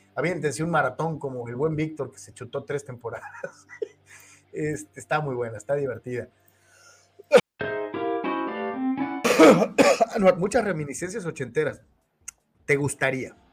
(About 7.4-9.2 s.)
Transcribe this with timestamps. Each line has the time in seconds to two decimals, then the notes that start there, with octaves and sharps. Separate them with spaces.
7.61 D#4 G#4 C5 E5 G6
7.94 E4 G4 A#4 F5
8.24 C#4 E4 F#4 C5 D#5
8.47 A3 G4 B4 D5 F5
8.74 C4
8.98 C#4 E4 D5 F#5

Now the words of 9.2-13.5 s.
Muchas reminiscencias ochenteras. ¿Te gustaría?